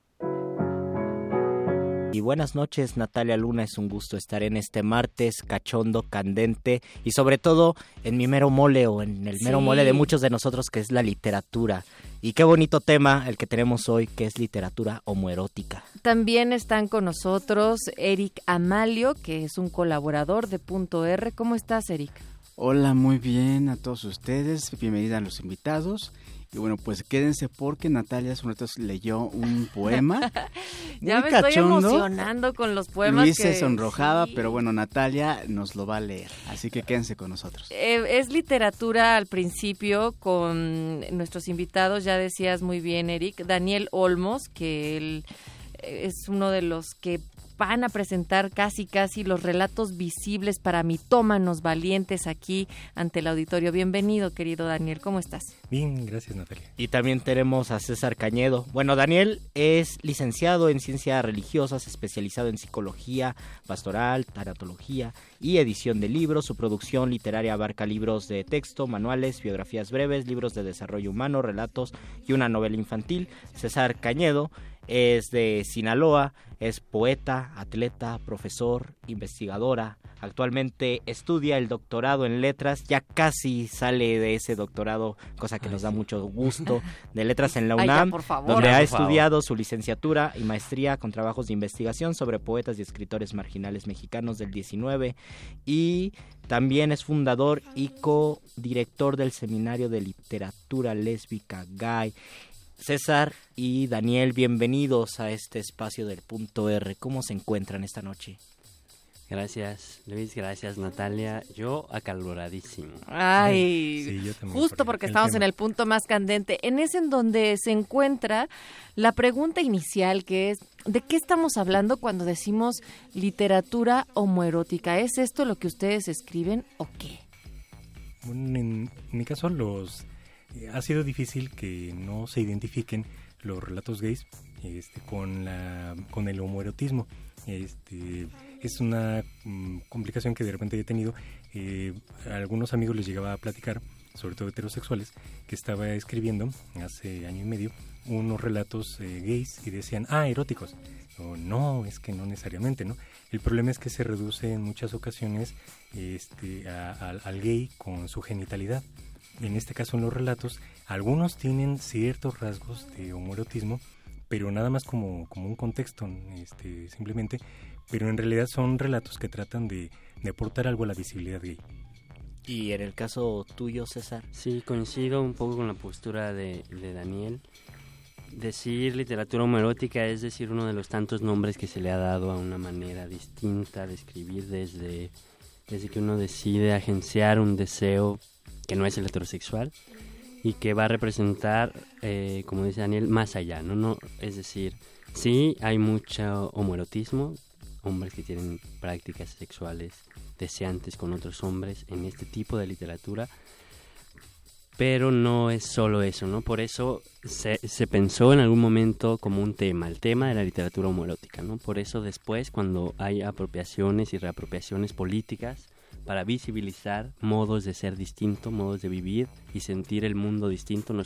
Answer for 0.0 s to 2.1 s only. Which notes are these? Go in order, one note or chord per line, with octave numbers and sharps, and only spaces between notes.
C#3 F#3 E4 B4
F#2 C#3 F#3 C#4
B2 G#3 E4 C#5
B2 F#3 B3 G#4 C#5
F#2 C#3 F#3 C#4